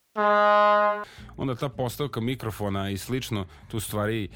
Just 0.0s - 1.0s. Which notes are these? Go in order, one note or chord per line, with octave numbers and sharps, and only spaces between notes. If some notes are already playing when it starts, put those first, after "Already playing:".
G#3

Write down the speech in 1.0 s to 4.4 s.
onda ta postavka mikrofona i slično tu stvari